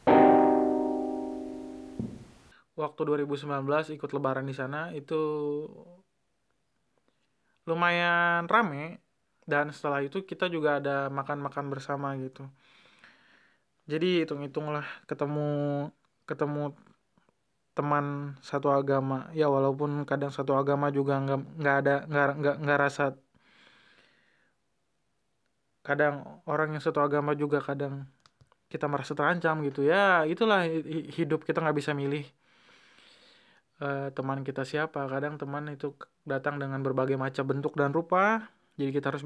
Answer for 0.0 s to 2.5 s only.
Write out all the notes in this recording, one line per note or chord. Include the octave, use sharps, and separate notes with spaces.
C4 D4 D#4 F#4 G4 A#4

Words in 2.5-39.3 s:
Waktu 2019 ikut lebaran di sana. Itu lumayan rame dan setelah itu kita juga ada makan-makan bersama gitu. Jadi hitung-hitunglah ketemu ketemu teman satu agama. Ya walaupun kadang satu agama juga nggak nggak ada nggak nggak nggak rasa. Kadang orang yang satu agama juga kadang kita merasa terancam gitu. Ya itulah hidup kita nggak bisa milih. Uh, teman kita siapa? Kadang teman itu datang dengan berbagai macam bentuk dan rupa jadi kita harus